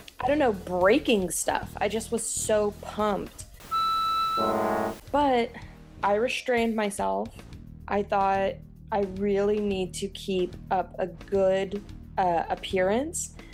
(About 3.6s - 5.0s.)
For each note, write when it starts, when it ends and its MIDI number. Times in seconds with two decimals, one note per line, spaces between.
3.71 4.50 88
4.38 4.87 42
4.38 4.87 45
4.38 4.87 56